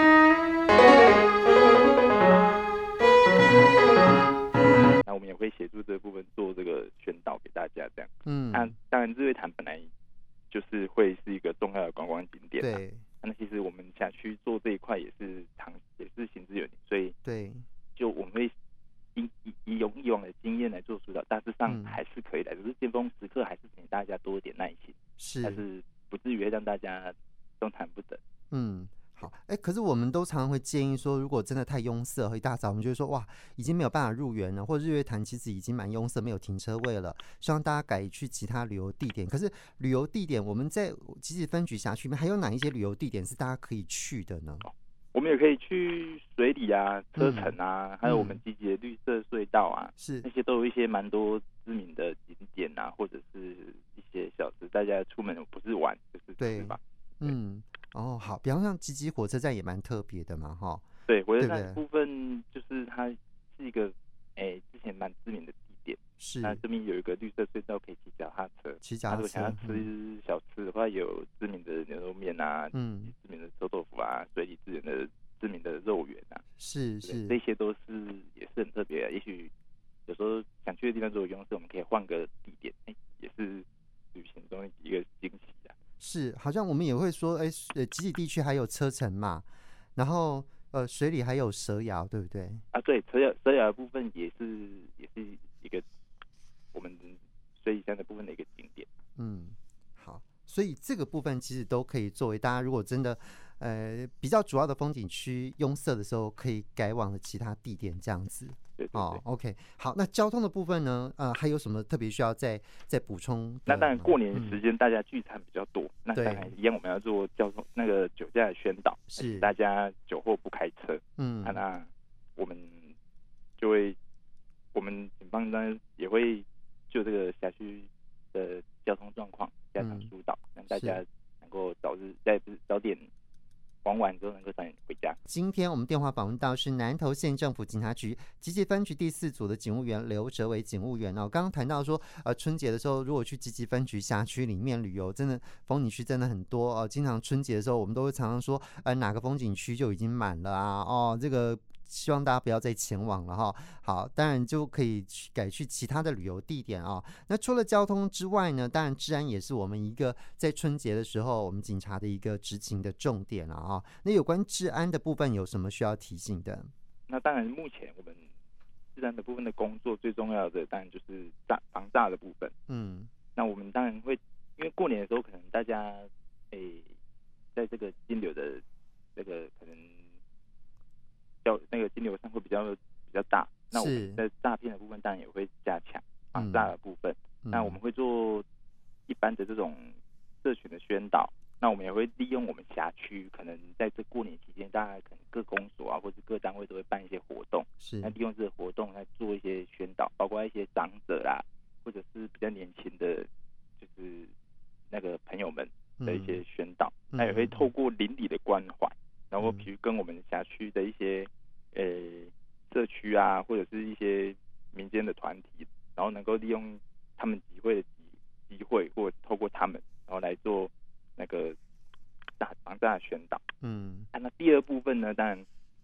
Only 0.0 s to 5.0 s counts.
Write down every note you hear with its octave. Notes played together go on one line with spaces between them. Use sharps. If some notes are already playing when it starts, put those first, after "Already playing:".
Already playing: D#4
E4
G#3 F#4
B3
C#4
A#3
G#3 G#4
A#3 G#4
B3
A#3
B3
C#4 G#4
B3
G#3
F#3
G#3
A#3 B4
F#3
C#3 B4
B2
C#3
B3 G#4
A#3
F#3
C#3
C#3 B4
C#3
B2
C#3